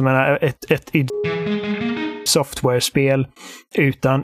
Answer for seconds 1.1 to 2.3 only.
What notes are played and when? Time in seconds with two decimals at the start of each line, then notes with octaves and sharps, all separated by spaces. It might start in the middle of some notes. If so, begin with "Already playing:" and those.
Already playing: G#4
1.25 E3
1.47 G#3
1.64 G#3
1.81 A#3
1.97 D#4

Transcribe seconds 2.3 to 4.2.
Software-spel utan